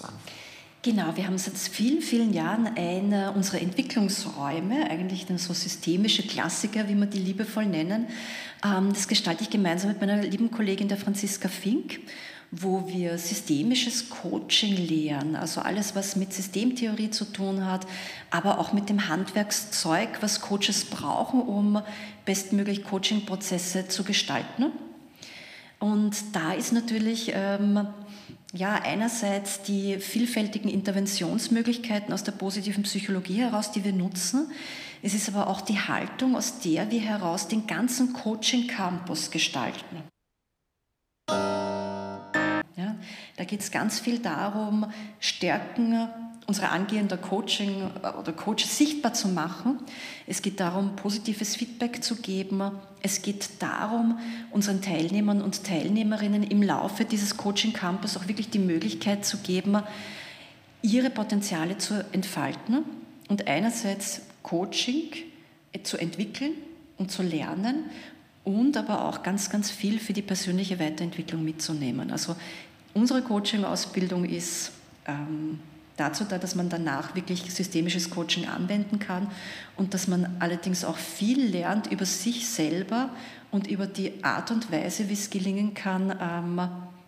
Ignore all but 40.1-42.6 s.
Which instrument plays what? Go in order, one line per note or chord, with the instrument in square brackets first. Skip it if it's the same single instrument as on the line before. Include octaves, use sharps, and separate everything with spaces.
[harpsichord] G2 D#4
[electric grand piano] G#1 D#4 A6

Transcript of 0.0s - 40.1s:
an. Genau, wir haben seit vielen, vielen Jahren eine unserer Entwicklungsräume, eigentlich so systemische Klassiker, wie wir die liebevoll nennen. Ähm, das gestalte ich gemeinsam mit meiner lieben Kollegin der Franziska Fink, wo wir systemisches Coaching lehren, also alles, was mit Systemtheorie zu tun hat, aber auch mit dem Handwerkszeug, was Coaches brauchen, um bestmöglich Coachingprozesse zu gestalten. Und da ist natürlich ähm, ja, einerseits die vielfältigen Interventionsmöglichkeiten aus der positiven Psychologie heraus, die wir nutzen. Es ist aber auch die Haltung, aus der wir heraus den ganzen Coaching-Campus gestalten.